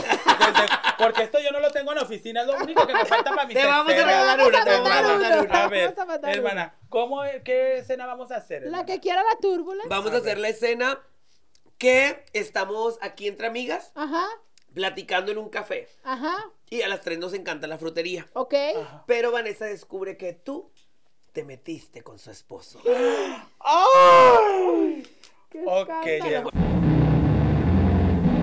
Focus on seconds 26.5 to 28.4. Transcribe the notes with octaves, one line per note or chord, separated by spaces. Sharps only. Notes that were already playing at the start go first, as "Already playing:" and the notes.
D#1 B1 F3
C2 B2 D#3 C#4
D2 G#2 B2 D#3
C2 F2 F#3 G3
D#1 F3 A#3 B3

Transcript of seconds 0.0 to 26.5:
Desde- porque esto yo no lo tengo en la oficina, es lo único que me falta para mi Te vamos a regalar una, a te vamos a uno. una. A ver, a hermana, ¿cómo, ¿qué escena vamos a hacer? La que quiera la turbulence. Vamos a hacer la escena que estamos aquí entre amigas Ajá, platicando en un café. ajá, Y a las tres nos encanta la frutería. ok. Pero Vanessa descubre que tú te metiste con su esposo. ¡Ay! Qué Ok, escándalo.